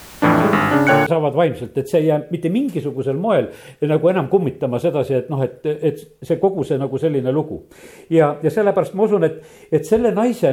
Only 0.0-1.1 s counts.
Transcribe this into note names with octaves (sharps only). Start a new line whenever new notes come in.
F2 A2 E3 D4
A2 G3 G#3
G#1 G2
C#3 D4
A#2 D3 C#5 G5 F#6 C#7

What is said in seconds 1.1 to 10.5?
saavad vaimselt, et see ei jää mitte mingisugusel moel nagu enam kummitama sedasi, et noh, et, et see kogu see nagu selline lugu. ja, ja sellepärast ma usun, et, et selle naise